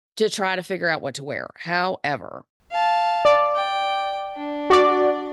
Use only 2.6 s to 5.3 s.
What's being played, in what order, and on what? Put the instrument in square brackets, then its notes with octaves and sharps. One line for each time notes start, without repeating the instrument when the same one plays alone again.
[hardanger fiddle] F5 A5
[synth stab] D5
[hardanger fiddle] G5
D4
[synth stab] F#4 D5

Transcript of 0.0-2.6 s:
to try to figure out what to wear. However,